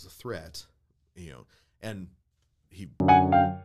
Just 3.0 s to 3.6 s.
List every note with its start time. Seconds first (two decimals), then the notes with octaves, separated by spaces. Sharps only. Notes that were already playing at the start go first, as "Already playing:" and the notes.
Already playing: F#2 D3 F#3
3.08 F#5 G#5
3.32 F5 G5